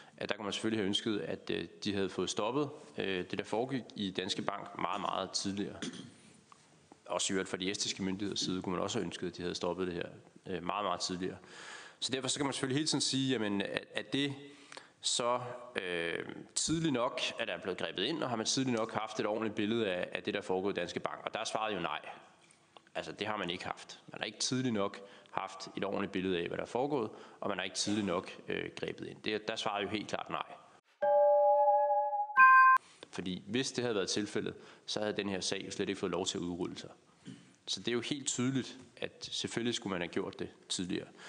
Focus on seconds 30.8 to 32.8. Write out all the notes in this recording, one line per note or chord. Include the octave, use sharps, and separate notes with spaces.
D5 G#5
C6 G6 D#7